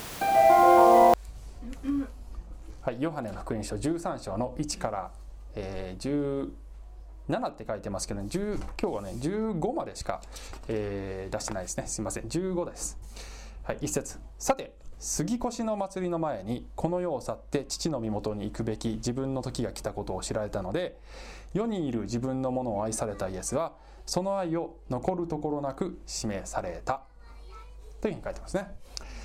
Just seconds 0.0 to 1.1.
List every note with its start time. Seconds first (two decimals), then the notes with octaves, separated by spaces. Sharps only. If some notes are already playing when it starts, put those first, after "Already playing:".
0.21 G5
0.34 E5
0.49 F4
0.62 C5
0.77 A#3
0.94 B4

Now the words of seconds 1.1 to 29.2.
はい、ヨハネの福音書13章の1から、えー 7って書いてますけど、10今日はね15までしか、えー出してないですね。すいません。15です。はい、一節。さて杉越の祭りの前にこの世を去って父の身元に行くべき自分の時が来たことを知られたので世にいる自分のものを愛されたイエスはその愛を残るところなく示された。というふうに書いてますね。